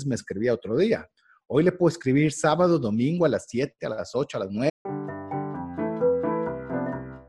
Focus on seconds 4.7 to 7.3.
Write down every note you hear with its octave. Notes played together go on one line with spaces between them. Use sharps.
D3 G3 G5
G2 E5
D3 G3 G5
F2
E3 A3 E4
F2 B4
E3 A3 E4
C2
C3 F3 B3 D4
E5
C2 D5